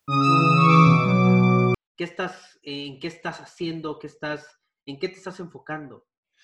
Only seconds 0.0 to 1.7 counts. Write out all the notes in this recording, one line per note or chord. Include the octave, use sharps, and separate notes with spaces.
C#3 D#6
E6
E3
E6
C#3 E6
C#6
E3 D6
B2
F#3
B2
F#3